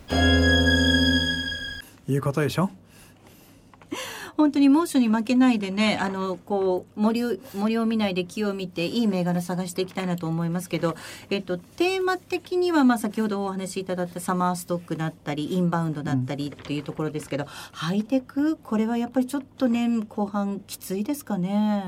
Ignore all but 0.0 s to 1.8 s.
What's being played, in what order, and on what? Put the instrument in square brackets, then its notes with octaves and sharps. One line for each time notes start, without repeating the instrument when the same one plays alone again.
[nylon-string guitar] E2 C4 F5 [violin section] G#6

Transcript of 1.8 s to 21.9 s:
いうことでしょ。本当に猛暑に負けないでね、あの、こう、森を、森を見ないで木を見て、いい銘柄探していきたいなと思いますけど、えっと、テーマ的には、まあ、先ほどお話しいただいたサマーストックだったり、インバウンドだったりっていうところですけど、うん、ハイテク、これはやっぱりちょっと年後半きついですかね。